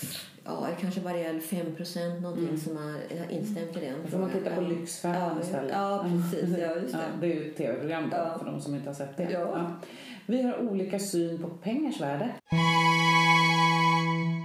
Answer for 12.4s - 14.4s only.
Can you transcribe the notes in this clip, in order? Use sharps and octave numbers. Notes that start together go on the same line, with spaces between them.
E3 G#5 B5 C#6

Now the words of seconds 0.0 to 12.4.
Ja, det kanske är 5 procent någonting som har instämt i den Då får man titta på Ja. Lyxfällan Ja, istället. Ja, precis. Ja, just Ja, det. det är ju ett tv-program Ja. för de som inte har sett det. Ja. Vi har olika syn på pengars värde.